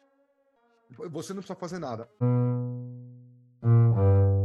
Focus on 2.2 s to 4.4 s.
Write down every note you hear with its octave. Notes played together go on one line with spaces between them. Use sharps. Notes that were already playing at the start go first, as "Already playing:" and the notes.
Already playing: B2
A#2
G2